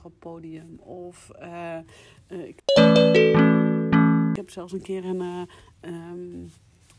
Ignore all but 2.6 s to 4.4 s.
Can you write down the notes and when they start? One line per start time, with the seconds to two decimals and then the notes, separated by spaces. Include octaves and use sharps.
2.69 C#5
2.76 E3 A3 C#4 B4 D5
2.96 B4 D5
3.15 F#4 A4
3.34 E3 A3 C#4
3.92 E3 A3 C#4